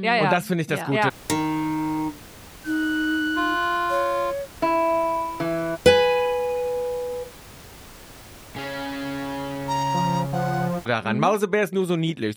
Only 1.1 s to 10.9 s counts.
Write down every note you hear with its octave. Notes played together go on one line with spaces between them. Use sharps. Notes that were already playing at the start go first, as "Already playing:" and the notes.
D#3
D#4 F#6
F4
C#5
E4
E3
B4 G#5
C#3 C#4
A#5
F3
F3 F#5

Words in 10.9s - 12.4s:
daran. Mhm. Mausebär ist nur so niedlich.